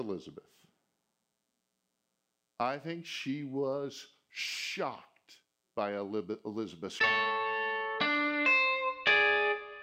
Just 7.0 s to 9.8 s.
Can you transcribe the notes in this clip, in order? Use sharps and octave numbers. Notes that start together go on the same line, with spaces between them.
A4 C#5
D4
C5
G#4 D5